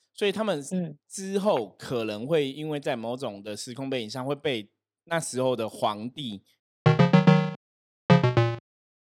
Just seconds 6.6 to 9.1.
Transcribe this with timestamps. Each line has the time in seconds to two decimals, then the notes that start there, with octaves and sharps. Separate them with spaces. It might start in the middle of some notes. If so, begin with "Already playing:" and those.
6.86 B2 D#3
6.99 C#3 F3
7.13 D#3 F#3
7.27 D#3 F#3
8.10 C#3 F3
8.23 B2
8.37 A#2